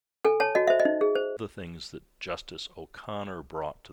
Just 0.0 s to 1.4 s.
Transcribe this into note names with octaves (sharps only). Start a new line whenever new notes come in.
A4 G#5
C#5 A5
F#4 D#5
C5 E5
D#5
D#4
G#4
C5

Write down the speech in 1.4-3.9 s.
the things that Justice O'Connor brought to